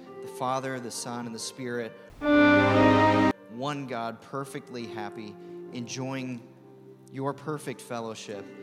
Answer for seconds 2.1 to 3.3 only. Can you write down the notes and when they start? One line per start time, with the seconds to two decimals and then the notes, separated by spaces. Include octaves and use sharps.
2.25 G#2 G3 C4 D4
2.74 D#4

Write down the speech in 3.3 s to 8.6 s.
one God, perfectly happy, enjoying your perfect fellowship.